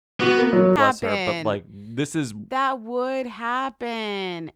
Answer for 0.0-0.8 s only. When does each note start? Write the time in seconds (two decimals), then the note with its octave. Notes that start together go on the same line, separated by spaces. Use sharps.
0.20 B3 F#4
0.37 A#3
0.53 F#3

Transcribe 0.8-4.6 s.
bless her, happen. but like this is that would happen.